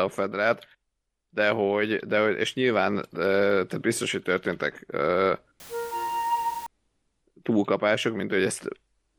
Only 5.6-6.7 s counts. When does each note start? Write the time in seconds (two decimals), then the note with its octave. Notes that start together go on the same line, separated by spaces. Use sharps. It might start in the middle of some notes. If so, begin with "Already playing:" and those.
5.70 A#4
5.91 F4 A#5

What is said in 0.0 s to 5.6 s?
a fedrát, de hogy, de hogy és nyilván, tehát biztos, hogy történtek